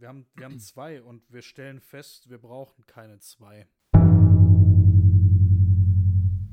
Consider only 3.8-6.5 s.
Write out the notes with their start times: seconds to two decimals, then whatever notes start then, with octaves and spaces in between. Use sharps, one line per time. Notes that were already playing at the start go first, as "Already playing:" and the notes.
3.94 F#1 G#2 E3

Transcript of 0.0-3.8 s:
wir, haben, wir haben zwei und wir stellen fest, wir brauchen keine zwei.